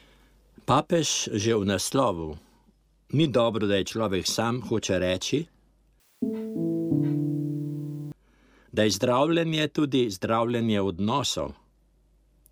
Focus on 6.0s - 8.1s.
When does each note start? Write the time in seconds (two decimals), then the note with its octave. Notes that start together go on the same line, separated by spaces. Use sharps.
6.22 A3
6.55 E3
6.91 D3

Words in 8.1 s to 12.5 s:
da je zdravljenje tudi zdravljenje odnosov.